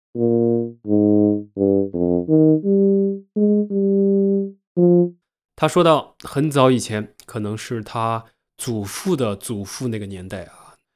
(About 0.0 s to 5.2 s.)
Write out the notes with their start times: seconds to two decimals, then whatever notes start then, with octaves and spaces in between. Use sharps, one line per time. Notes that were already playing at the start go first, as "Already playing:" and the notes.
0.16 A#2
0.87 G#2
1.57 G2
1.93 F2
2.29 D#3
2.65 G3
3.36 G#3
3.71 G3
4.77 F3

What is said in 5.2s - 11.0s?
他说到很早以前，可能是他祖父的祖父那个年代啊，